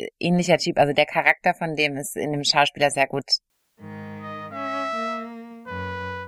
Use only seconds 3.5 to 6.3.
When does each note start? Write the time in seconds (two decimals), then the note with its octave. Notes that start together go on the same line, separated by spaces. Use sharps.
3.80 G#2 D#3
4.21 D#5
4.53 C#4 E5
4.95 A#3
5.67 F#2 B4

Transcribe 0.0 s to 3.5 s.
ähnlicher Typ. Also der Charakter von dem ist in dem Schauspieler sehr gut